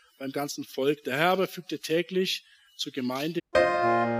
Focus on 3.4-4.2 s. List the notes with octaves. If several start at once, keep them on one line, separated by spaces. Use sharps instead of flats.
F4 C5 D#5
A#2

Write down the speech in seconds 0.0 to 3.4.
beim ganzen Volk. Der Herr aber fügte täglich zur Gemeinde